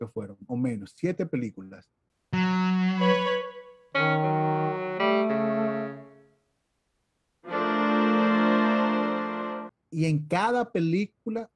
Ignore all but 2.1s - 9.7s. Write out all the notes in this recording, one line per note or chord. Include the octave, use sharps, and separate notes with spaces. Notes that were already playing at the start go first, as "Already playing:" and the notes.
F#3
B4 C#5 B5
D#3 C#4
F#3
G3 A3
C#3
F3 A3 D4 A#4 C5